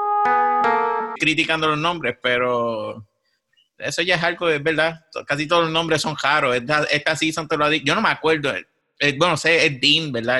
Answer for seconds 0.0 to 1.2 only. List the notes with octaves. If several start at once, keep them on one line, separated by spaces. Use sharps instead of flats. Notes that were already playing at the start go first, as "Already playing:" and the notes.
Already playing: G#4
B3
A#3 A4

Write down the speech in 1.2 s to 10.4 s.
criticando los nombres, pero eso ya es algo, es verdad, casi todos los nombres son raros, esta, esta season te lo ha dicho, yo no me acuerdo, bueno, sé, es Dean, ¿verdad?